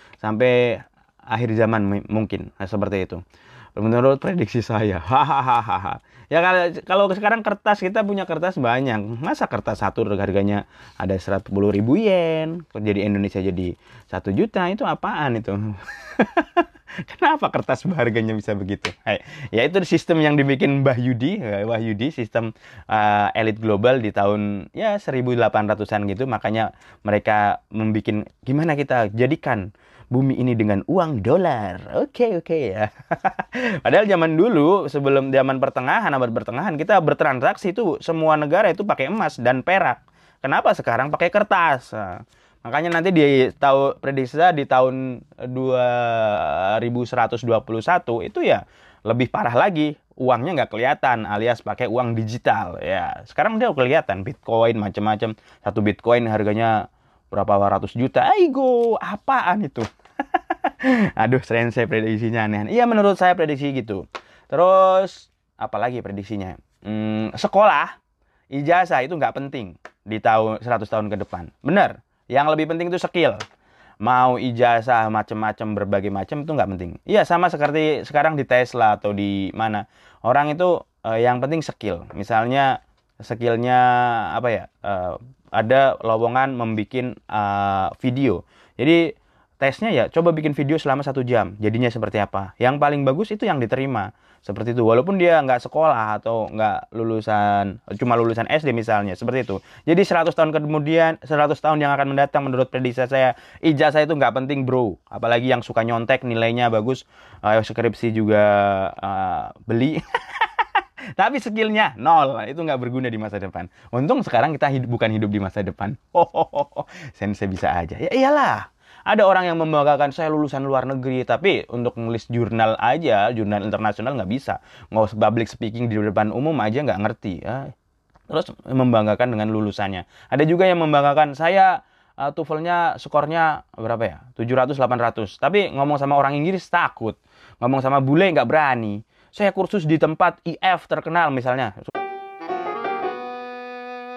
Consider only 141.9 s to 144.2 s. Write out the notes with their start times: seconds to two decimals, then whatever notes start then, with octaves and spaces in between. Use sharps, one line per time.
141.95 G4
142.41 E3
142.48 F3 F#4
142.66 G#4
142.75 A#3
142.84 G4
143.02 G#3 B3 F#4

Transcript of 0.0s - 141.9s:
Sampai akhir zaman mungkin. Nah, seperti itu. Menurut prediksi saya. Hahaha. ya kalau kalau sekarang kertas kita punya kertas banyak. Masa kertas satu harganya ada 110 ribu yen. Jadi Indonesia jadi satu juta. Itu apaan itu? Kenapa kertas harganya bisa begitu? Hai, ya itu sistem yang dibikin Mbah Yudi, eh, Wahyudi, sistem uh, elit global di tahun ya 1800-an gitu. Makanya mereka membuat gimana kita jadikan bumi ini dengan uang dolar. Oke, okay, oke okay, ya. Padahal zaman dulu sebelum zaman pertengahan, abad pertengahan kita bertransaksi itu semua negara itu pakai emas dan perak. Kenapa sekarang pakai kertas? Nah, makanya nanti di tahu prediksi di tahun 2121 itu ya lebih parah lagi uangnya nggak kelihatan alias pakai uang digital ya sekarang dia kelihatan bitcoin macam-macam satu bitcoin harganya berapa ratus juta aigo apaan itu Aduh, sering saya prediksinya aneh. Iya, menurut saya prediksi gitu. Terus, apalagi prediksinya? Hmm, sekolah, ijazah itu nggak penting di tahun 100 tahun ke depan. Bener. Yang lebih penting itu skill. Mau ijazah macam-macam berbagai macam itu nggak penting. Iya, sama seperti sekarang di Tesla atau di mana. Orang itu eh, yang penting skill. Misalnya skillnya apa ya? Eh, ada lowongan membuat uh, video. Jadi tesnya ya coba bikin video selama satu jam jadinya seperti apa yang paling bagus itu yang diterima seperti itu. Walaupun dia nggak sekolah atau nggak lulusan cuma lulusan SD misalnya seperti itu. Jadi 100 tahun kemudian 100 tahun yang akan mendatang menurut prediksi saya ijazah itu nggak penting bro. Apalagi yang suka nyontek nilainya bagus. Uh, skripsi juga uh, beli. Tapi skillnya nol. Itu nggak berguna di masa depan. Untung sekarang kita hidup, bukan hidup di masa depan. Oh, sensei bisa aja. Ya iyalah ada orang yang membanggakan saya lulusan luar negeri, tapi untuk nulis jurnal aja, jurnal internasional nggak bisa. Nggak public speaking di depan umum aja nggak ngerti. Ya. terus membanggakan dengan lulusannya. Ada juga yang membanggakan saya uh, TOEFL-nya skornya berapa ya? 700 800. Tapi ngomong sama orang Inggris takut. Ngomong sama bule nggak berani. Saya kursus di tempat IF terkenal misalnya.